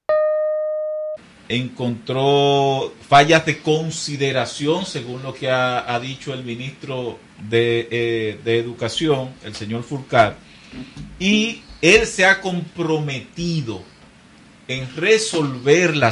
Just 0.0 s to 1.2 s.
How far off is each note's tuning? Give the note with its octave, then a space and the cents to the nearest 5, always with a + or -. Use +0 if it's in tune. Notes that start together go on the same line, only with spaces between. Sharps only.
D#5 -20